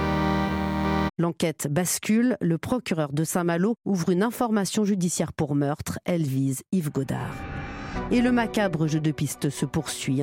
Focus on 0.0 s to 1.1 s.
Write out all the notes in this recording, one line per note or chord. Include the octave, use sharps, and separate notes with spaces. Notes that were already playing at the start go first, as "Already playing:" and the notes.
Already playing: D#2 D#3 G3 G4 B4
D#2 D#3 G3
G4 B4